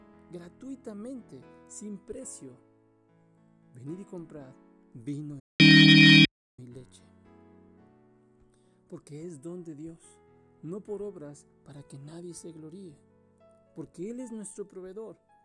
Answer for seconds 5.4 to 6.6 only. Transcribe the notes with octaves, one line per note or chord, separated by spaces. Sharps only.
D#3 G3 C#4 D#4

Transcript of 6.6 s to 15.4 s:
y leche. Porque es don de Dios, no por obras para que nadie se gloríe. Porque Él es nuestro proveedor,